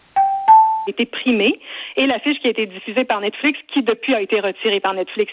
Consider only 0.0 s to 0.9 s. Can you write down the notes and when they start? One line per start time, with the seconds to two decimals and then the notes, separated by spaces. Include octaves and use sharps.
0.16 G5
0.48 A5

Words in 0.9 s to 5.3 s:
été primé et l'affiche qui a été diffusée par Netflix, qui depuis a été retirée par Netflix,